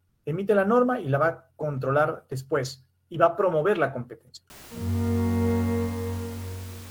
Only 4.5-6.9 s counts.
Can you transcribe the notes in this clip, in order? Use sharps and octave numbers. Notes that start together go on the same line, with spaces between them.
F#2 A#3